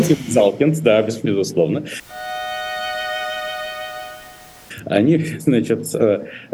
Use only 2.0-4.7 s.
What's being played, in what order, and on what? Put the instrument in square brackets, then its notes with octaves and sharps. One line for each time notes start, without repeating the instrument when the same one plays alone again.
[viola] D#5 F#5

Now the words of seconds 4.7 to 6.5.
Они, значит, э,